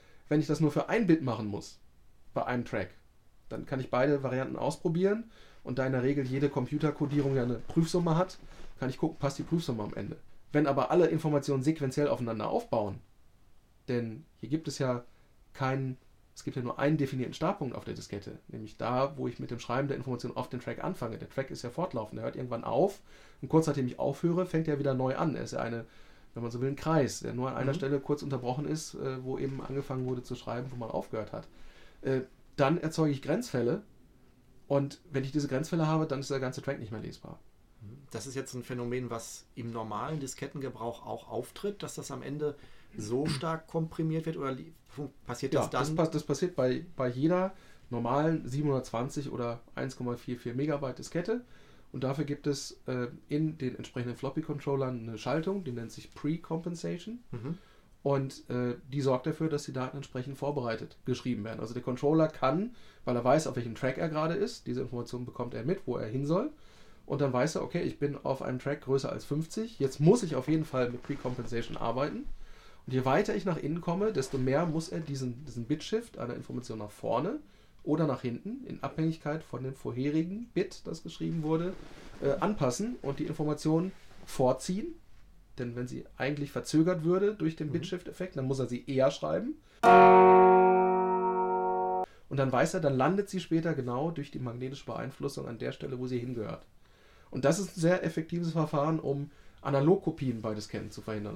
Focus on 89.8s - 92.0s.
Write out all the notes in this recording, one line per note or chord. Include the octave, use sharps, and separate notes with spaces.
F#3 A#3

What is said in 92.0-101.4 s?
Und dann weiß er, dann landet sie später genau durch die magnetische Beeinflussung an der Stelle, wo sie hingehört. Und das ist ein sehr effektives Verfahren, um Analogkopien bei Disketten zu verhindern.